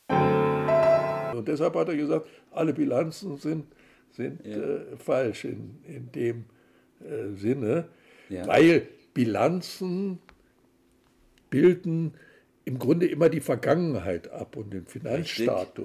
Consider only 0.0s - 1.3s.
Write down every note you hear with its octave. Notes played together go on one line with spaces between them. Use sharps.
F#2 D3 A3 C4 G5
E5
E5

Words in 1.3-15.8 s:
Und deshalb hat er gesagt, alle Bilanzen sind, sind ja. äh, falsch in, in dem äh, Sinne, ja. weil Bilanzen bilden im Grunde immer die Vergangenheit ab und den Finanzstatus.